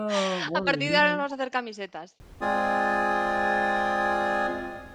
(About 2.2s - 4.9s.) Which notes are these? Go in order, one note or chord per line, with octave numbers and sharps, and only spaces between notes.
G#3 C4 F4 G#4 D5 D#6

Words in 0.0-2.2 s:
A partir de ahora vamos a hacer camisetas.